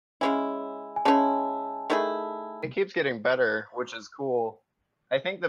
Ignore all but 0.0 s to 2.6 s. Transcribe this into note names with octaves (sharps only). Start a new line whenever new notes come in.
C#3 G#3 C#4 E4 G#5
G#5
C#3 G#3 C#4 E4 A5
D#3 A3 E4 G#4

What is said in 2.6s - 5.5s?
it keeps getting better, which is cool. I think the